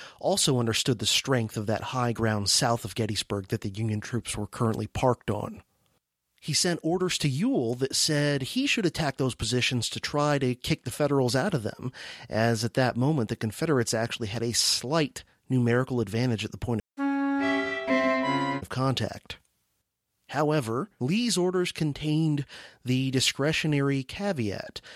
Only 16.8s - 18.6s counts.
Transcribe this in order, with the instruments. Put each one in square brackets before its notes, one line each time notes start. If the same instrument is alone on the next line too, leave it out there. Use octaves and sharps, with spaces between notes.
[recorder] C#4
[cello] G4 E5
[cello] C4 [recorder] E5
[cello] C#3 F4 [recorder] B5